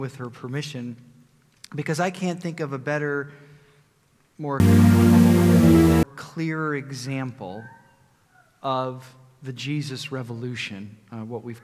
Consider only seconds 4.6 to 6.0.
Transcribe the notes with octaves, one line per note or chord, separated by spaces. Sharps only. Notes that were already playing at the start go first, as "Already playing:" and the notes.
Already playing: G2 F3 A#3
E2 E3 A#3 E4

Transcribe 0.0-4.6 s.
with her permission because I can't think of a better, more